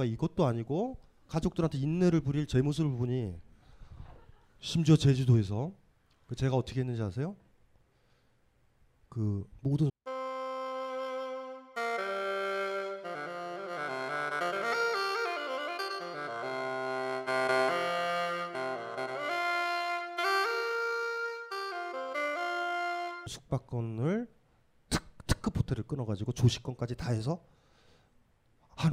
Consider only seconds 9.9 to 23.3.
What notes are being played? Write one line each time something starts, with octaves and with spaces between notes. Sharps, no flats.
C4
A#3
G3
F3
D3
F3
G3
F3
D3
C3
D3
D3
F3
G3
A#3
A#4
G4
A#4
F4
D4
C4
D4
F4
G4
G4
F3
D3
A#2
C3
C3
C3
F3
C3
A#2
C3
C3
D4
F4
F4
G4
A#4
G4
F4
C4
D4
F4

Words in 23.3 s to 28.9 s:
숙박권을 특, 특급 호텔을 끊어가지고 조식권까지 다 해서 한